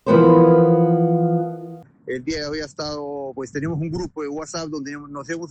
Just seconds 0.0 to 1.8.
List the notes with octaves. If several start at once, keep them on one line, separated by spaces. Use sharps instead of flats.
E3 F3 A3 B3 A#4 C5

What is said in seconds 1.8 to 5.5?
El día de hoy ha estado, pues tenemos un grupo de WhatsApp donde nos hemos